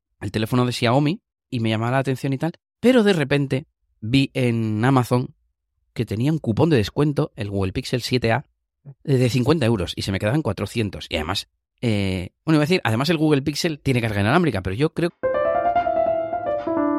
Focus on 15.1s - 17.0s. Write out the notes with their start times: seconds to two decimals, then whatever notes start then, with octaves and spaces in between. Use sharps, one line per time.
15.23 C5
15.34 D5
15.45 E5
15.55 F5
15.65 F5
15.76 F5
15.85 E5
15.96 E5
16.06 E5
16.33 F5
16.46 D5
16.67 E4
16.77 D4